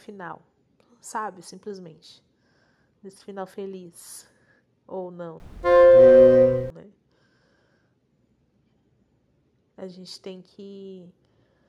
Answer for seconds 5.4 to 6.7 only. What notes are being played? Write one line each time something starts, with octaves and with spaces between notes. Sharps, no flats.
F4 C5
B2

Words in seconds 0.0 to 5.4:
final, sabe? Simplesmente. Nesse final feliz. Ou não,